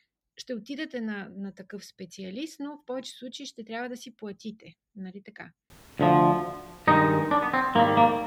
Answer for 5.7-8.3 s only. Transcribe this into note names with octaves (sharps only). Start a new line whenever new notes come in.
D2 D3 F3
G2 D#3 G#3 D#4
D4
B3
C4
G#2 D#3 G3 A#3
A#3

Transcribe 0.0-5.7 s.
ще отидете на, на такъв специалист, но в повече случаи ще трябва да си платите. Нали така?